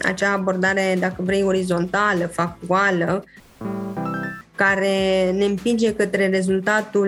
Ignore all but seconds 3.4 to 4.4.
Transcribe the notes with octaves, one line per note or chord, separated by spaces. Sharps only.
A2 G3
C3 E3 G3 G5
E6
G6
A6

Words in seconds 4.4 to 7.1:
care ne împinge către rezultatul